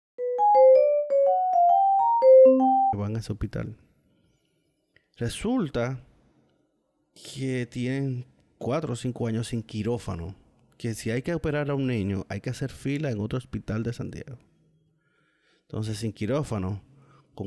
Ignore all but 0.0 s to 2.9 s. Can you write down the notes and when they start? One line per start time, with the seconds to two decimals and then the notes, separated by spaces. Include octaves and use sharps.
0.18 B4
0.38 G#5
0.55 C5
0.75 D5
1.10 C#5
1.26 F#5
1.53 F5
1.69 G5
1.99 A#5
2.22 C5
2.45 C4
2.60 G5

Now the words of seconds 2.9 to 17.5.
van a ese hospital. Resulta que tienen cuatro o cinco años sin quirófano que si hay que operar a un niño, hay que hacer fila en otro hospital de Santiago. Entonces, sin quirófano, con